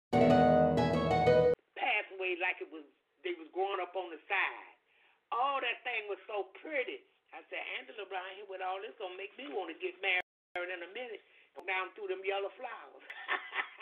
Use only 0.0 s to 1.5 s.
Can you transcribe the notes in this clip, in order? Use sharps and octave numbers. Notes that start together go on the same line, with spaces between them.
E2 D#3 G#3 F#5
E5
D#5 F#5
E5 G#5
C#5 E5
D#5 F#5
B4 D#5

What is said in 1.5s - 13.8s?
pathway like it was they was growing up on the side. All that thing was so pretty. I said, Angela Brown here with all this gonna make me want to get married in a minute. Down through them yellow flowers.